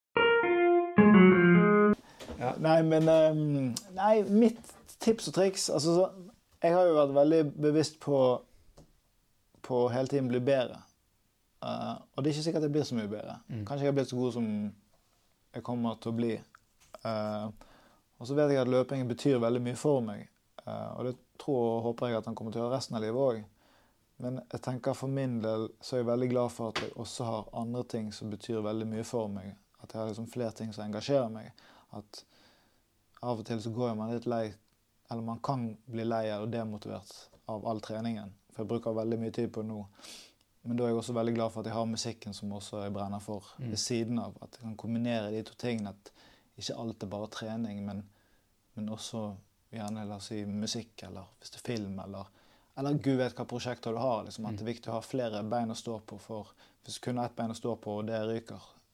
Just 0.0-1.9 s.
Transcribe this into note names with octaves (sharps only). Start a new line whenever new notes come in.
A#4
F4
G#3
F#3
F3
G#3